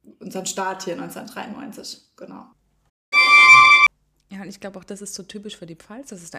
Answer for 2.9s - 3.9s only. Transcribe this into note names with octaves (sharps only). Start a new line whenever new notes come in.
C6 D6